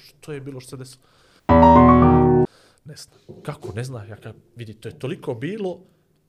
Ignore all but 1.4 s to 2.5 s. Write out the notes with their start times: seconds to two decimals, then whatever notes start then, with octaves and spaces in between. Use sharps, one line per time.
1.49 E2 B5
1.62 A#5
1.76 B2 C6
1.89 C#6
2.02 D#3 D6